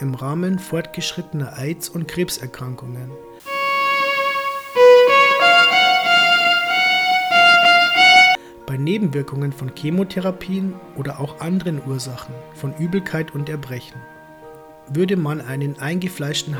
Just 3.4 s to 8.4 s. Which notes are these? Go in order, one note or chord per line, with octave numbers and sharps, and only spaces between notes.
C#5
B4
C#5
F5
F#5
F5
F#5
F5
F5
F#5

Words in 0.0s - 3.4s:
im Rahmen fortgeschrittener AIDS- und Krebserkrankungen,